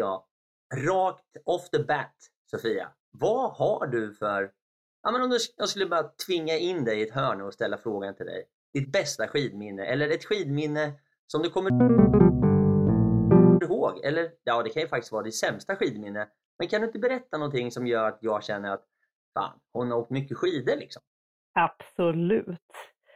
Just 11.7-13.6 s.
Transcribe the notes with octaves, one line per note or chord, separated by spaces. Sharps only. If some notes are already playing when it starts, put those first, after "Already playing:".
Already playing: B2
B3
A#3
C#2 B2 G3 A3
G#3
F3 G3
G#1 G2 D3
A#1 A2
C2 B2 F3 G3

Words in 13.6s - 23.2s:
ihåg. Eller ja, det kan ju faktiskt vara ditt sämsta skidminne. Men kan du inte berätta någonting som gör att jag känner att fan, hon har åkt mycket skidor liksom? Absolut.